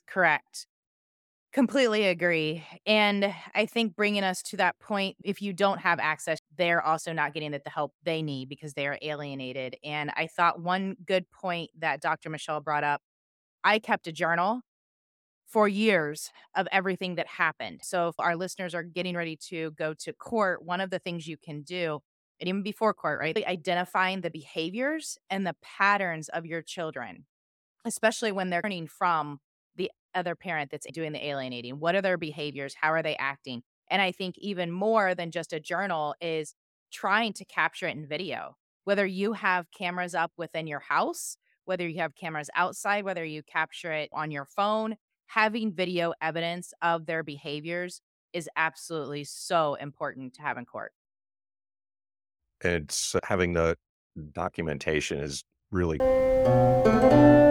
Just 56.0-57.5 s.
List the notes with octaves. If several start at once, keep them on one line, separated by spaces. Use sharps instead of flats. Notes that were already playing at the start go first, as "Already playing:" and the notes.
Already playing: C4
B2
A3
B3
C4
B2 D4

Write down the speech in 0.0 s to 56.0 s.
correct. Completely agree. And I think bringing us to that point, if you don't have access, they're also not getting the help they need because they are alienated. And I thought one good point that Dr. Michelle brought up I kept a journal for years of everything that happened. So if our listeners are getting ready to go to court, one of the things you can do, and even before court, right? Identifying the behaviors and the patterns of your children, especially when they're learning from the other parent that's doing the alienating. What are their behaviors? How are they acting? And I think even more than just a journal is trying to capture it in video. Whether you have cameras up within your house whether you have cameras outside, whether you capture it on your phone, having video evidence of their behaviors is absolutely so important to have in court. It's having the documentation is really